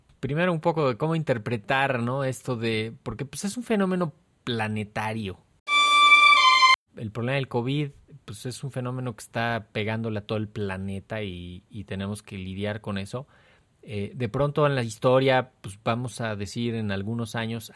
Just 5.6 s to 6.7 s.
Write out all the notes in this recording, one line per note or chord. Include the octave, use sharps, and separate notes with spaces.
D6
C6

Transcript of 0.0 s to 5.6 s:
primero un poco de cómo interpretar, ¿no? Esto de, porque pues es un fenómeno planetario.